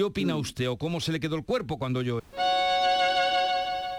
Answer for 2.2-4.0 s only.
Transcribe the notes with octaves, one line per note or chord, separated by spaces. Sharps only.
C#5 F#5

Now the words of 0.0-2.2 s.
opina usted o cómo se le quedó el cuerpo cuando oyó